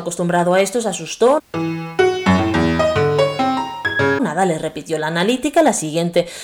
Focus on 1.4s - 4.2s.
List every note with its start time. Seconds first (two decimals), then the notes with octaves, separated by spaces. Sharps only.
1.54 E3
1.99 F#4
2.26 F#2
2.38 A2
2.54 E2
2.79 D#5
2.96 D3
3.19 C#5
3.39 C4
3.57 A#5
3.85 G#6
3.99 C#3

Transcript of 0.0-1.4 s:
acostumbrado a esto se asustó,